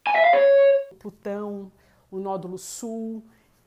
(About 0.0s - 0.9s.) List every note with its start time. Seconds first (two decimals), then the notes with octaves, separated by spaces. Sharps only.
0.07 G#5
0.16 E5
0.24 F5
0.33 C#5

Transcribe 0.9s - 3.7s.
Plutão, o nódulo sul,